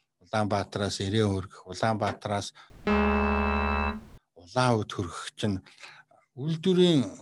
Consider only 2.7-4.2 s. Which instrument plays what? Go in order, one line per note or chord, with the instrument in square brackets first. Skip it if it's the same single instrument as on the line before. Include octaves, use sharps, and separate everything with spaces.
[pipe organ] D2 E6 [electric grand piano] G#3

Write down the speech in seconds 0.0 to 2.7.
Улаанбаатараас Ирээ өргөх, Улаанбаатараас